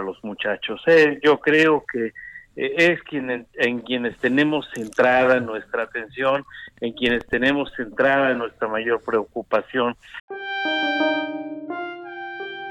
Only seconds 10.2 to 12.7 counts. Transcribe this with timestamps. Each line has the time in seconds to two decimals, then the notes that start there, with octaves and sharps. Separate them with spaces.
10.30 G4 G5
10.65 D#4
10.83 D4
11.00 D#4
11.70 F4 F5
12.05 G5
12.40 G4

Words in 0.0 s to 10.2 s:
los muchachos. Eh, yo creo que eh, es quien en, en quienes tenemos centrada nuestra atención, en quienes tenemos centrada nuestra mayor preocupación,